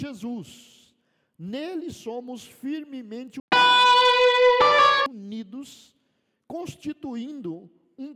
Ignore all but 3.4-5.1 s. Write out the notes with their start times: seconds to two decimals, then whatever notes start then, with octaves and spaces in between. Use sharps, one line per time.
3.53 B4
4.62 D5
4.79 C#5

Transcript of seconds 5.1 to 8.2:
unidos, constituindo um